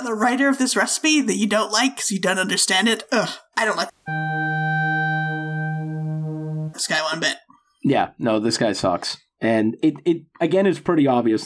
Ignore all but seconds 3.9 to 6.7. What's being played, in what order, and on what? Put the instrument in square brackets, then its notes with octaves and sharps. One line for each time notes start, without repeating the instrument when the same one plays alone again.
[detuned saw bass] D#3 [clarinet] G5